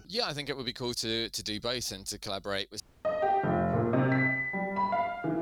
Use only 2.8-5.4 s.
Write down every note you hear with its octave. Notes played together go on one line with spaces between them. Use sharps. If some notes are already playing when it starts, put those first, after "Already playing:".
D#5
G4
F1
A#2
C3
B6
G3
B5
F5
E3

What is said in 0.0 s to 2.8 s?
Yeah, I think it would be cool to to do both and to collaborate with